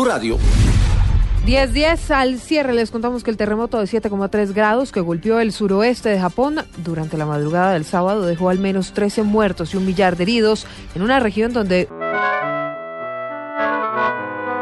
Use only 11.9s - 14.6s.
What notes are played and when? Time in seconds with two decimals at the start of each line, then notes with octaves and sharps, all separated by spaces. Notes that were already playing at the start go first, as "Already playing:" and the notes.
Already playing: E2
12.01 E5
12.12 G#3 F#5
12.22 C#5
12.31 D5
12.41 D3 E5
12.71 E2
13.00 B2
13.30 D4
13.58 A3 C#5
13.70 B4
13.82 A4
13.88 B2
13.95 B4
14.17 G#2
14.46 B3